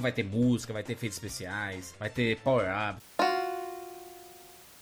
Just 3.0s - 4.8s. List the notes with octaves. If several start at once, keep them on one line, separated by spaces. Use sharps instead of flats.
F4 F#4